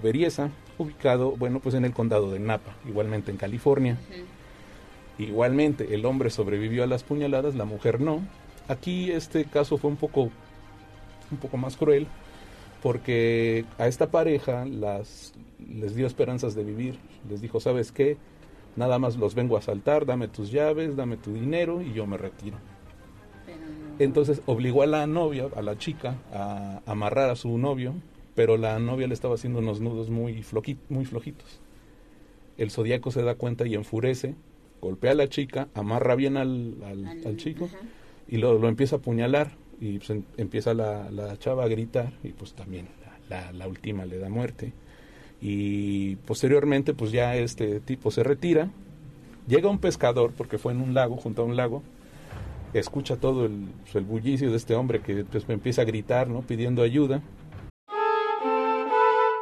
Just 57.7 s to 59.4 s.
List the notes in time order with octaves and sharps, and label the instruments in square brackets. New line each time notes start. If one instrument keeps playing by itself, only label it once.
[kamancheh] G#4 A4
C4 A4
A4 B4